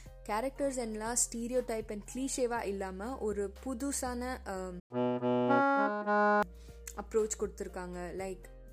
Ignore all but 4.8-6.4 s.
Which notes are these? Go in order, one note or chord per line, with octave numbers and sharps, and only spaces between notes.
B2
B2
C#4
G#3
G#3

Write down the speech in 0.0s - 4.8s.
characters எல்லாம் stereo type and கிளீஷேவா இல்லாமல் ஒரு புதுசான